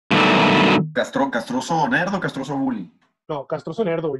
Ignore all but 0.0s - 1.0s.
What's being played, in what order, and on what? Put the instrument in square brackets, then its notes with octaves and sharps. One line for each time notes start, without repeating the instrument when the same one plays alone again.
[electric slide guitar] G2 B2 D3 D#3 F#3 A3